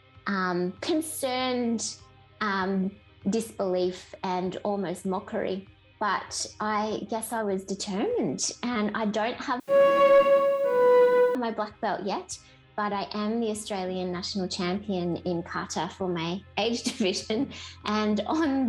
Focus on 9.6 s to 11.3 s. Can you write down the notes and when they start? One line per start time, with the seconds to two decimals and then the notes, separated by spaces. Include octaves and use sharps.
9.71 C#5
10.68 B4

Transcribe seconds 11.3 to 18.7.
my black belt yet, but I am the Australian national champion in kata for my age division, and on